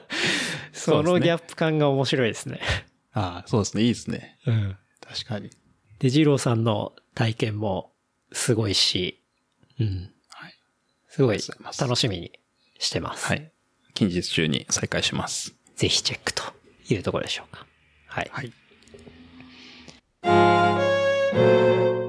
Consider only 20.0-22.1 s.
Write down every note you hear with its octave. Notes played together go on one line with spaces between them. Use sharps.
G#2 F3 G#3 F5
C#5
A#2 F#3 A3 C5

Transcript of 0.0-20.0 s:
そのギャップ感が面白いですね。ああ、そうですね。いいですね。うん。確かに。で、ジローさんの体験もすごいし、うん。はい。すごい楽しみにしてます。はい。近日中に再開します。ぜひチェックというところでしょうか。はい。はい。